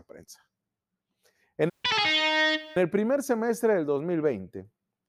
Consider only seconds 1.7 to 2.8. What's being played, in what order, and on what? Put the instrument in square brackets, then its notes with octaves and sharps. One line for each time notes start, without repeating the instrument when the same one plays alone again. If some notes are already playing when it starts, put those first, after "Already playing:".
[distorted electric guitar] B4
A4
G#4
D#4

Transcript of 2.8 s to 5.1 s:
el primer semestre del 2020,